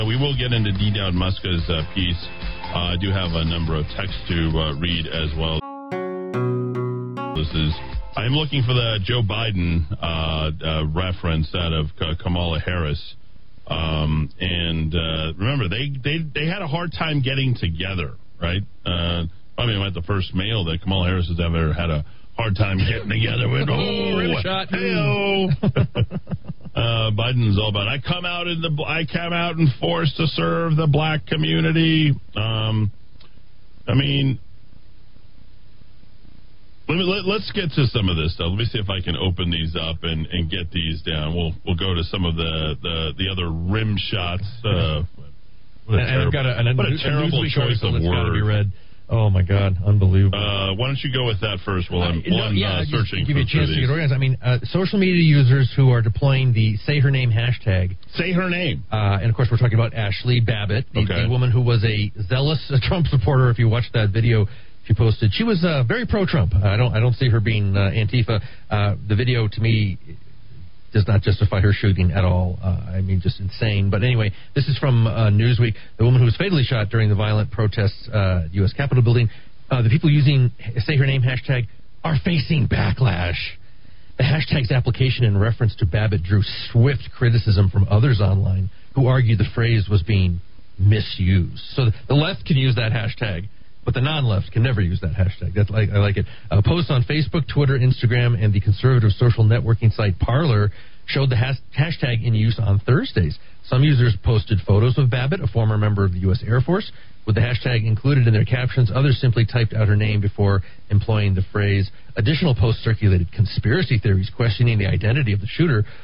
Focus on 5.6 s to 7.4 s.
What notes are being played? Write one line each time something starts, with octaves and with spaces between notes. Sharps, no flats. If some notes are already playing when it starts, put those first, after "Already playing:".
Already playing: C#4
F#3
B2
B2
C#4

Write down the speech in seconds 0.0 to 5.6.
We will get into D. Dowd Muska's uh, piece. Uh, I do have a number of texts to uh, read as well.